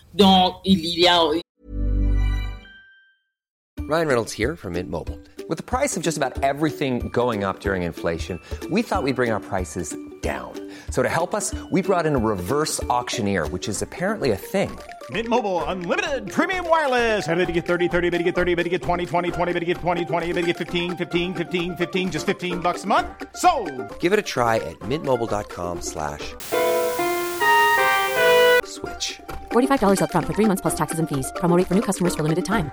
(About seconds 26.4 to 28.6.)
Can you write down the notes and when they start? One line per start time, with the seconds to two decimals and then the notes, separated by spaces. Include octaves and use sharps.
26.52 A3 F4 B4
26.99 F4
27.41 G#4 A#5
27.78 G4 C5
28.16 A3 B4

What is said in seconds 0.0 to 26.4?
Donc, il y a... Ryan Reynolds here from Mint Mobile. With the price of just about everything going up during inflation, we thought we'd bring our prices down. So to help us, we brought in a reverse auctioneer, which is apparently a thing. Mint Mobile unlimited premium wireless. Ready to get 30, 30, bit to get 30, bit to get 20, 20, 20, bit to get 20, 20, bit to get 15, 15, 15, 15 just 15 bucks a month. So, Give it a try at mintmobile.com/switch.